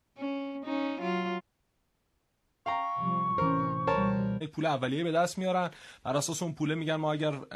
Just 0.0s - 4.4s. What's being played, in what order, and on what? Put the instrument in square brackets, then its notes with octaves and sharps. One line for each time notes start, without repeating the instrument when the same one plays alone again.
[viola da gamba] C#4
C#4 D#4
F#3 F4
[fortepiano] F5 G5 A#5 [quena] C#6
[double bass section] C3 F3 G3
[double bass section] A1 C3 C#4 [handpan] E3 C5 [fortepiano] A#4
[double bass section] C#2 B2 G3 [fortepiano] A#4 C#5 A5 [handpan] C5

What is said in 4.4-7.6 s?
یک پول اولیه به دست میارن. بر اساس اون پوله میگن ما اگر